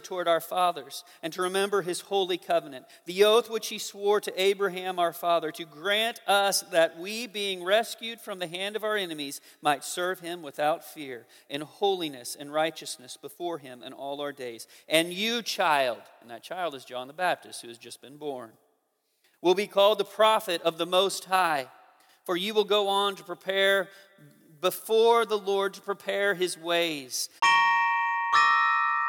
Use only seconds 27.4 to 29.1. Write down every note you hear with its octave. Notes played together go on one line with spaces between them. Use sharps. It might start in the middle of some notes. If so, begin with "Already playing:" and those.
A#5 C#6 A#6 D7 E7 G7
C#6 D6 E6 A6 A#6 D#7